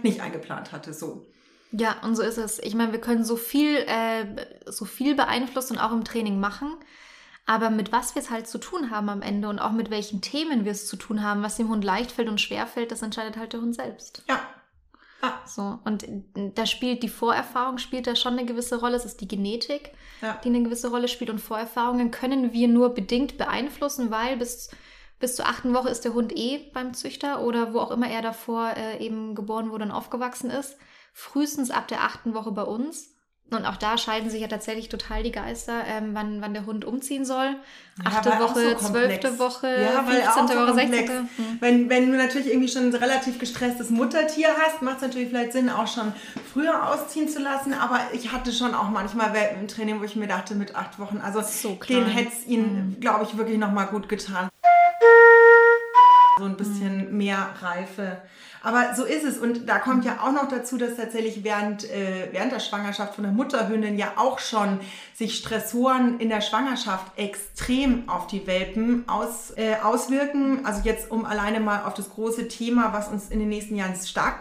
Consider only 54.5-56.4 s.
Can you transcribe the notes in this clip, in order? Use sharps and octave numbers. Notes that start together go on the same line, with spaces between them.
F5
A#4
B5